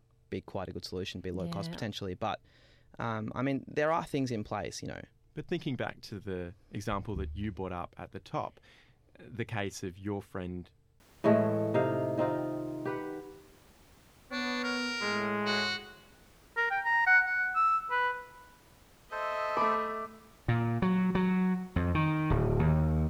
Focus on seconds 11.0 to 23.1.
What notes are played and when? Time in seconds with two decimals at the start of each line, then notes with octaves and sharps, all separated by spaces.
11.24 A2 E3 G#3 A3
11.74 C3 D#4 F5
12.18 D#3 C4 D#4 F4
12.85 G4 B4 F#5
14.32 B3 D4 C#5
14.64 A#4
15.01 A2 G#3 G#4
15.46 F#4
16.57 A#4
16.71 G5
16.85 A#5
17.07 F#5
17.26 F#5
17.55 E6
17.91 B4
19.12 A4 C5 D#5 E5
19.57 A3 B5 D6
20.48 A#2
20.82 F#3
21.15 F#3
21.76 F2
21.95 D#3
22.30 D1
22.59 D#2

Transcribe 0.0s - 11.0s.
be quite a good solution, be low yeah. cost potentially. But um, I mean, there are things in place, you know. But thinking back to the example that you brought up at the top, the case of your friend